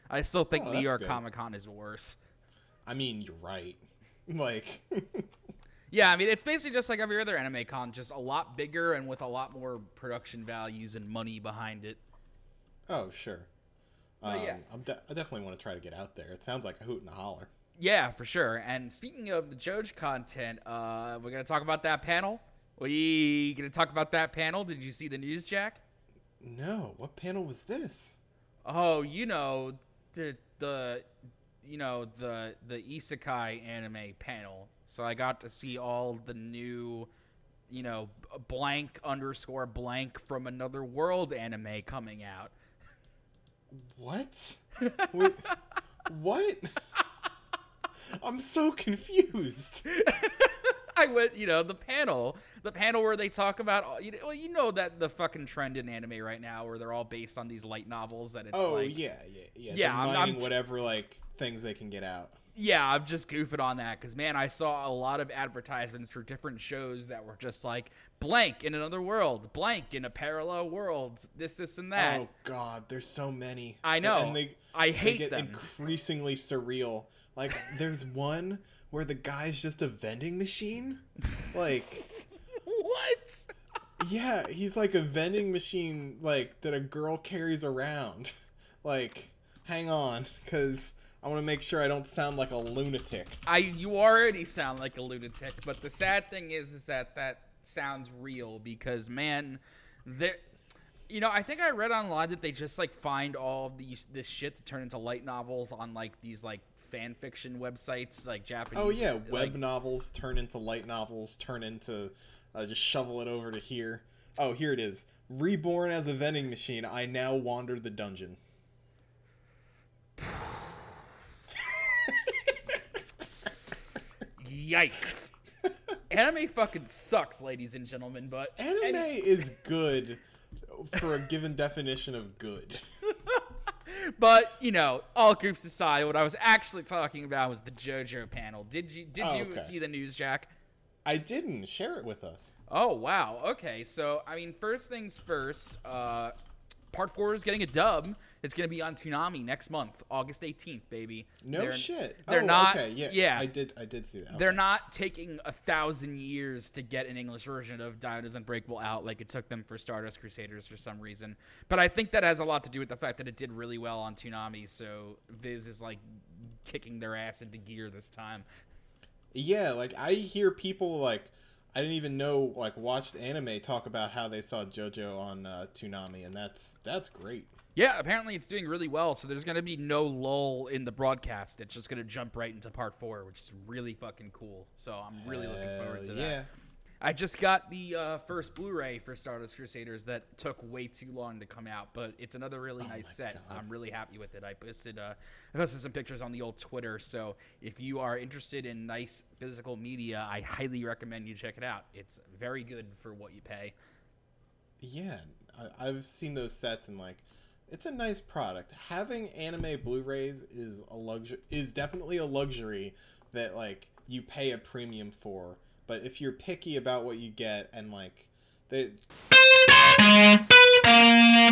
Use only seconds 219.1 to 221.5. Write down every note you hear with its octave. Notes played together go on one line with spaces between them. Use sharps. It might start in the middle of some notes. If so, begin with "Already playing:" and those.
C5
C#5 C6
G#3
B4
A#3